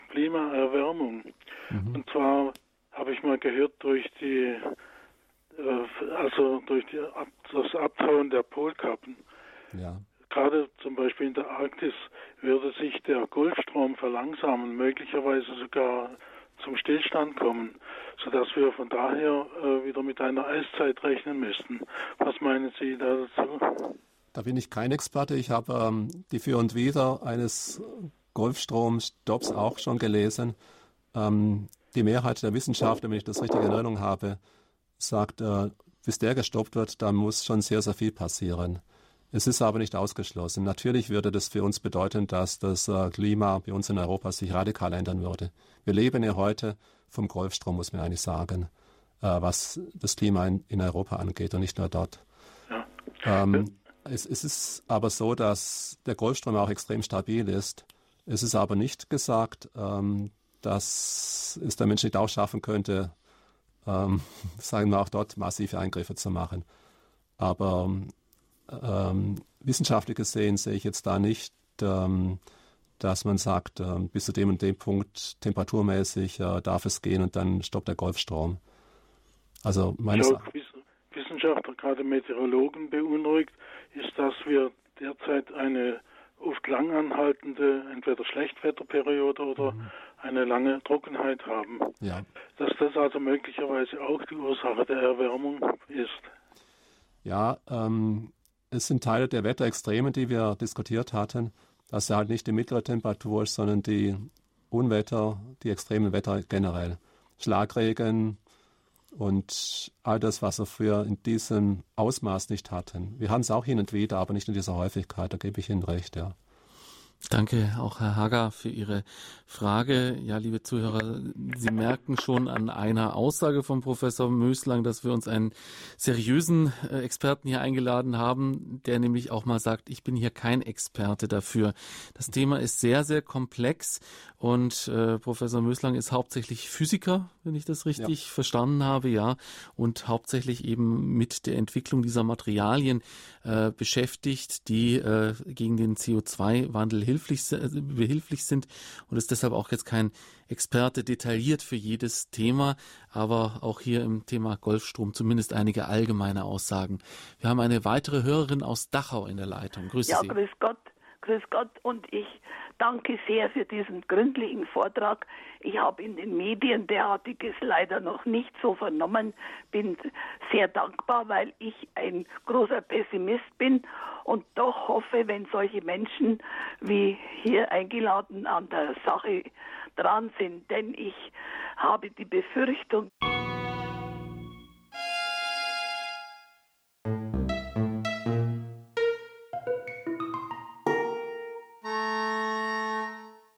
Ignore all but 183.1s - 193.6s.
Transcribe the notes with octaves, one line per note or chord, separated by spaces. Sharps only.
A#1 D#2 B3 C#6
F5 G#5
A2
C2
E5
A2
E5
A#2
A#4
F5
B4
C#7
E4
D#6
C6
A#5
A#4
A3 A#5